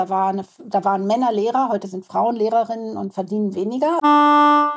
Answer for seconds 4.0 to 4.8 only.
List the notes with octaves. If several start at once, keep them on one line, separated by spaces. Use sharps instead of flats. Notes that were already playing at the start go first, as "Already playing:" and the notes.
D4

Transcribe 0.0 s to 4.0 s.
Da, war eine, da waren Männer Lehrer, heute sind Frauen Lehrerinnen und verdienen weniger.